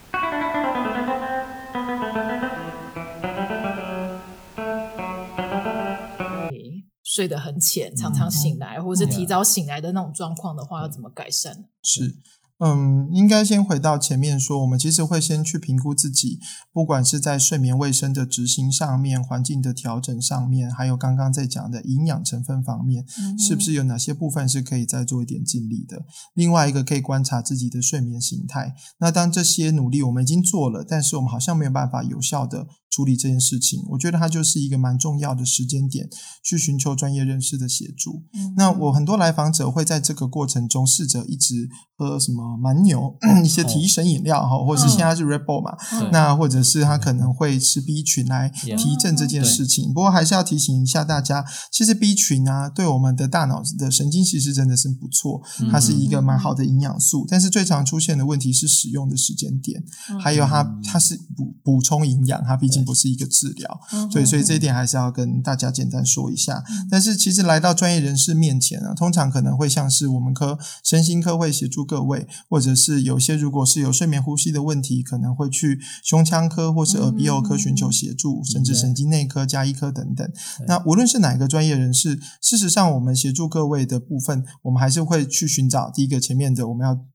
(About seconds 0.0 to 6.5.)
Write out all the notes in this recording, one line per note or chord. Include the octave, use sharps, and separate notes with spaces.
F#4
E4
D4
E4
D4
C4
B3
A3
B3
C4
C4
B3
B3
A3
A3
B3
C4
E3
E3
F#3
G3
A3
G3
F#3
A3
F#3
F#3
G3
A3
G3
F#3
E3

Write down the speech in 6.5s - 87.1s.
睡得很浅，常常醒来，嗯、或者是提早醒来的那种状况的话，嗯、要怎么改善呢？是。嗯，应该先回到前面说，我们其实会先去评估自己，不管是在睡眠卫生的执行上面、环境的调整上面，还有刚刚在讲的营养成分方面，嗯、是不是有哪些部分是可以再做一点尽力的？另外一个可以观察自己的睡眠形态。那当这些努力我们已经做了，但是我们好像没有办法有效的处理这件事情，我觉得它就是一个蛮重要的时间点，去寻求专业人士的协助。嗯、那我很多来访者会在这个过程中试着一直喝什么。蛮牛 一些提神饮料哈，或者是现在是 Red Bull 嘛，嗯、那或者是他可能会吃 B 群来提振这件事情。嗯、不过还是要提醒一下大家，其实 B 群啊，对我们的大脑的神经其实真的是不错，它是一个蛮好的营养素。但是最常出现的问题是使用的时间点，还有它它是补补充营养，它毕竟不是一个治疗，对，所以这一点还是要跟大家简单说一下。但是其实来到专业人士面前啊，通常可能会像是我们科身心科会协助各位。或者是有些如果是有睡眠呼吸的问题，可能会去胸腔科或是耳鼻喉科寻求协助，嗯、甚至神经内科、加医科等等。那无论是哪一个专业人士，事实上我们协助各位的部分，我们还是会去寻找第一个前面的我们要。